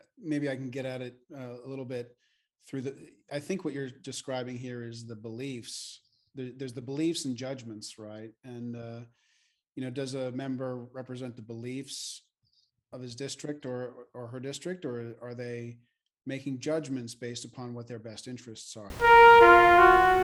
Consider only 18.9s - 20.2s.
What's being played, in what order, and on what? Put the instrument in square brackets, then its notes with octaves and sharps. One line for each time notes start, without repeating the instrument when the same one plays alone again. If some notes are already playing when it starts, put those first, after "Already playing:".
[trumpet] A#4
F4
F#4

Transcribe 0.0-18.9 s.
maybe I can get at it uh, a little bit through the, I think what you're describing here is the beliefs. There, there's the beliefs and judgments, right? And, uh, you know, does a member represent the beliefs of his district or, or her district, or are they making judgments based upon what their best interests are?